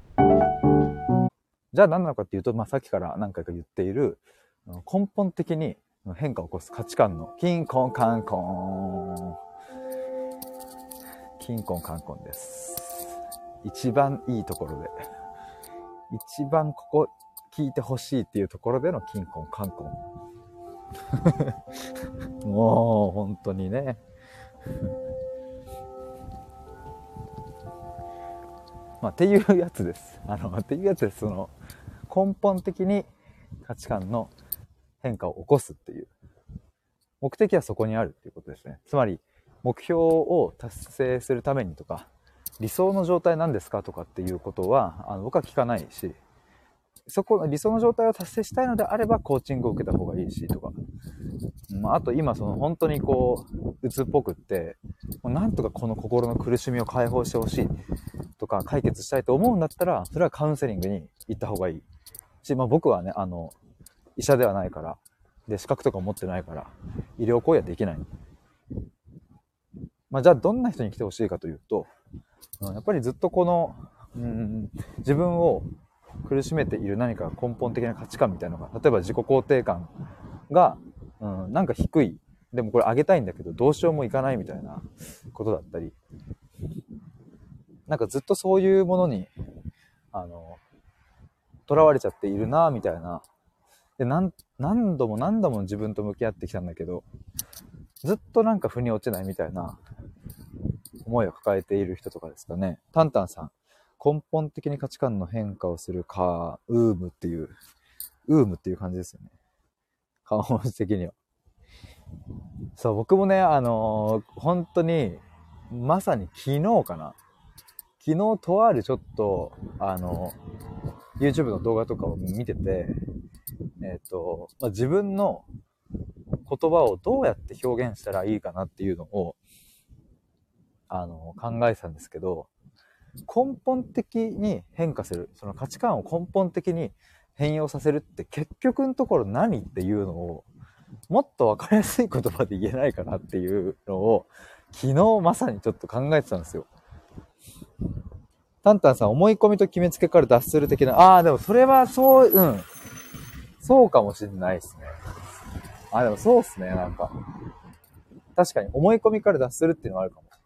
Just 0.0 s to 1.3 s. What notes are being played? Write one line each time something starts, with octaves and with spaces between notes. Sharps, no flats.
D2 D3 G3 F#5
E5
F#5
D2 D3 G3
B2 F#3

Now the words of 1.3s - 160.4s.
じゃあ何なのかっていうと、まあ、さっきから何回か言っている、根本的に変化を起こす価値観の、キンコンカンコン。キンコンカンコンです。一番いいところで。一番ここ聞いてほしいっていうところでのキンコンカンコン。もう、本当にね。まあ、っていうやつです。あの、っていうやつです。その、根本的に価値観の変化を起こすっていう。目的はそこにあるっていうことですね。つまり、目標を達成するためにとか、理想の状態なんですかとかっていうことは、あの僕は聞かないし、そこの理想の状態を達成したいのであれば、コーチングを受けた方がいいし、とか。まあ、あと今、その本当にこう、鬱っぽくって、もうなんとかこの心の苦しみを解放してほしいか、解決したいと思うんだったら、それはカウンセリングに行った方がいい。し、まあ僕はね、あの、医者ではないから、で、資格とか持ってないから、医療行為はできない。まあじゃあどんな人に来てほしいかというと、やっぱりずっとこの、うん、自分を苦しめている何か根本的な価値観みたいなのが、例えば自己肯定感が、うん、なんか低い。でもこれ上げたいんだけど、どうしようもいかないみたいなことだったり、なんかずっとそういうものに、あの、囚われちゃっているな、みたいな。で、何、度も何度も自分と向き合ってきたんだけど、ずっとなんか腑に落ちないみたいな思いを抱えている人とかですかね。タンタンさん。根本的に価値観の変化をするか、ウームっていう、ウームっていう感じですよね。顔文字的には。そう、僕もね、あのー、本当に、まさに昨日かな。昨日とあるちょっと、あの、YouTube の動画とかを見てて、えっ、ー、と、まあ、自分の言葉をどうやって表現したらいいかなっていうのを、あの、考えてたんですけど、根本的に変化する、その価値観を根本的に変容させるって結局のところ何っていうのを、もっとわかりやすい言葉で言えないかなっていうのを、昨日まさにちょっと考えてたんですよ。タンタンさん、思い込みと決めつけから脱する的な、ああ、でもそれはそう、うん。そうかもしんないですね。あ、でもそうっすね、なんか。確かに思い込みから脱するっていうのはあるかも。